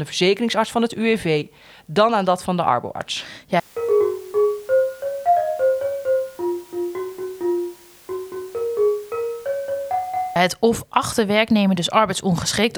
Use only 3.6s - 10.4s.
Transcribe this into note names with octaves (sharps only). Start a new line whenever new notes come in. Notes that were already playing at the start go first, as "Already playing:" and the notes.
A#4
G#4
F#4
G#4
C5
C#5
F5
D#5
C5
C#5
C5
F4
F4
F#4
F#4
F4
F#4
F#4
A#4
G#4
A#4
C#5
C#5
F#5
F#5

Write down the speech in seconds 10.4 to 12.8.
het of achter werknemer dus arbeidsongeschikt